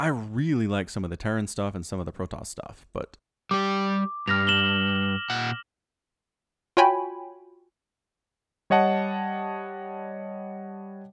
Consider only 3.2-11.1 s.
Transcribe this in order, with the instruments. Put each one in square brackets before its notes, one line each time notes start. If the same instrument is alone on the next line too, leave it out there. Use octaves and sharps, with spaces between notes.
[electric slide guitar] G3 G4 [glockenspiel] D6
[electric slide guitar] G2 [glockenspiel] F6 A#6 F7
[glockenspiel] E7 F#7 G7
[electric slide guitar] A#2 F#5
[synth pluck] F4 F#4 C#5 G5 G#5 B5
[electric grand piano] G3 C#5 D#5 F#5 A5